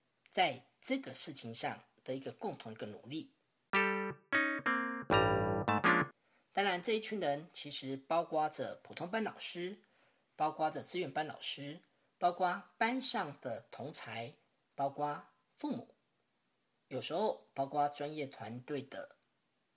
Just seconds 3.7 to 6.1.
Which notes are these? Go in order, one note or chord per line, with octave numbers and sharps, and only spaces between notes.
G3 G4 A4
C#4 D#4
A#3 C4
A1 G2 G3 A#5
G#2 A3 A5
F3 G#3 A#3 C#4 D4 F4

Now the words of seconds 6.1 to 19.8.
当然，这一群人其实包括着普通班老师，包括着志愿班老师，包括班上的同才，包括父母，有时候包括专业团队的